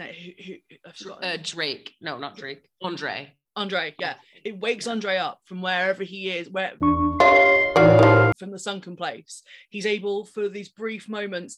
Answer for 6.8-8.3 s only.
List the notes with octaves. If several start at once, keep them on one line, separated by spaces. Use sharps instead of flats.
E2 D4 C#6
F4 G4 C#5 D#5 C6
A2 E3 D#4 F#4 D5 F5
D#3 F3 G4 A#4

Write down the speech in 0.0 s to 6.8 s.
name who, who i've forgotten uh, Drake. No, not Drake. Andre. Andre, yeah, it wakes Andre up from wherever he is, where